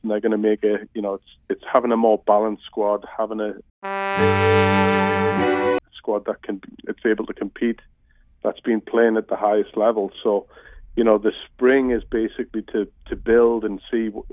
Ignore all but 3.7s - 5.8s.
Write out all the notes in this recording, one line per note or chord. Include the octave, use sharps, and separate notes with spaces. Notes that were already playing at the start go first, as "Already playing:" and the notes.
G3
G2 A4
D4 F#4 B4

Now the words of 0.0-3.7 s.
and they're going to make a you know it's it's having a more balanced squad, having a